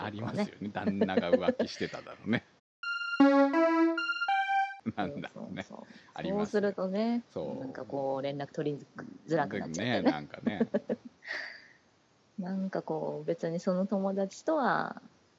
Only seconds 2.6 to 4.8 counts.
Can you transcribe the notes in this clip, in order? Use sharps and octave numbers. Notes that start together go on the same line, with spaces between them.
F6
C#4
E4
F6
G5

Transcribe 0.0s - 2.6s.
ありますよね。旦那が浮気してただろうね。